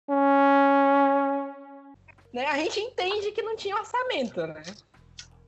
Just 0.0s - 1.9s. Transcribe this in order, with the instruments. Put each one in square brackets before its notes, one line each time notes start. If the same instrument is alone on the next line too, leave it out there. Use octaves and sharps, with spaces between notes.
[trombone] C#4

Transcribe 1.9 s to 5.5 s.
né, a gente entende que não tinha orçamento, né?